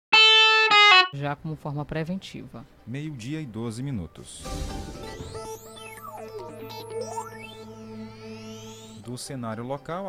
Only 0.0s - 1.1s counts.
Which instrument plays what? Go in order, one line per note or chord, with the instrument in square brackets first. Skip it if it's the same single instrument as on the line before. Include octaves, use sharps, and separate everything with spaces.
[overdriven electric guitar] A4
G#4
F#4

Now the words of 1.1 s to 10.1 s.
já como forma preventiva. Meio-dia e 12 minutos. Do cenário local,